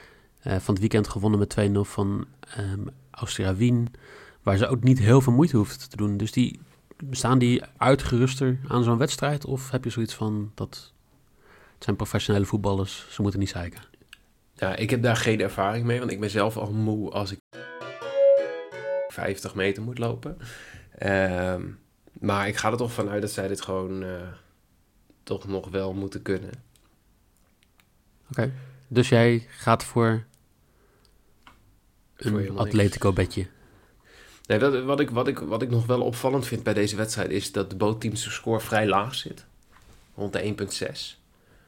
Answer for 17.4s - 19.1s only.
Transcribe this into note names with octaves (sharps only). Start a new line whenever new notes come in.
B3 E4
F4 G4 D5 E5
C#4 F4 A#4
G#3 E4 B4
F#3 A4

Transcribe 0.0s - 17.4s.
Eh, van het weekend gewonnen met 2-0 van ehm Austria Wien. Waar ze ook niet heel veel moeite hoeft te doen. Dus die, staan die uitgeruster aan zo'n wedstrijd? Of heb je zoiets van dat het zijn professionele voetballers, ze moeten niet zeiken? Ja, ik heb daar geen ervaring mee, want ik ben zelf al moe als ik